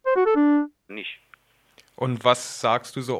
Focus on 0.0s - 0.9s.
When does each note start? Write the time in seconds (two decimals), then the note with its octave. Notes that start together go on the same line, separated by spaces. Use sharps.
0.06 C5
0.16 F#4
0.26 A4
0.36 D4